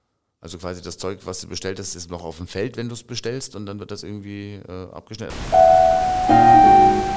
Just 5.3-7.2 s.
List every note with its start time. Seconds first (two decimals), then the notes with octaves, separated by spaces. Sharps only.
5.52 E5 F#5
5.87 F#5
6.28 A#2 D#4 F5 G5
6.63 G#3 F#4